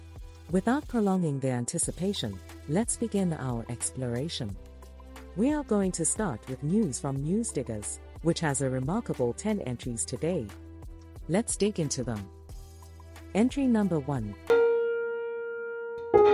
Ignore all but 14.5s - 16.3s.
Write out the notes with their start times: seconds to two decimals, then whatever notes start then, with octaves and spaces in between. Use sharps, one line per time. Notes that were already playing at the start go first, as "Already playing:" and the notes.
Already playing: A#4
16.14 G#4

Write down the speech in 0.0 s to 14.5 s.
Without prolonging the anticipation, let's begin our exploration. We are going to start with news from Newsdiggers, which has a remarkable 10 entries today. Let's dig into them. Entry number 1